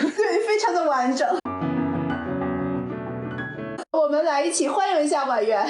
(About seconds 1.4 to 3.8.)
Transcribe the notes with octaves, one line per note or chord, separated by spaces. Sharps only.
F#2 D6
C#3 E3 B3
F#2
C#3 E3 B3
E2 F#6
C#3 F#3
E2
C#3 F#3
B2
A3 D4
B2
A3 D4
F#6
D3 G#6
A3 C#4 E4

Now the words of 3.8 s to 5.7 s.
我们来一起欢迎一下婉媛。